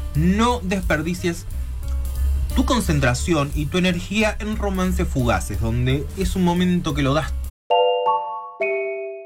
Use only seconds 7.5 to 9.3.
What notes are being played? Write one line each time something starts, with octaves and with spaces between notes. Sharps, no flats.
B4 D5 F5 A5 F7
A5 C#6
G4 E5 C#7 D#7